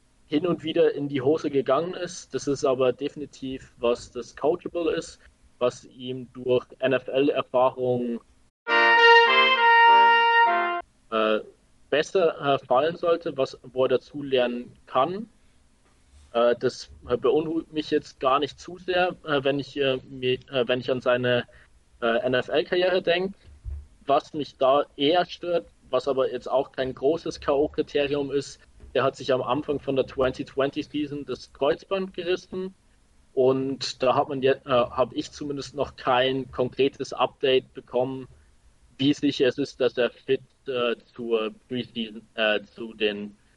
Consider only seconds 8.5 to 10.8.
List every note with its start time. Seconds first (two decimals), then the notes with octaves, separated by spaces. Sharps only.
8.67 A3 D4 F4 A#4 A#5
8.96 A#4 A#5
9.25 A#3 E4 G4 C5 C6
9.55 A#4 A#5
9.85 A#3 D4 G4
10.43 A3 C4 F4 G4 F5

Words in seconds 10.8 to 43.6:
äh, besser äh, fallen sollte, was, wo er dazu lernen kann. Äh, das beunruhigt mich jetzt gar nicht zu sehr, äh, wenn, ich, äh, wenn ich an seine NFL-Karriere denke. Was mich da eher stört, was aber jetzt auch kein großes K.O.-Kriterium ist, der hat sich am Anfang von der 2020-Season das Kreuzband gerissen. Und da hat man jetzt, äh, habe ich zumindest noch kein konkretes Update bekommen, wie sicher es ist, dass er fit äh, zur äh, zu den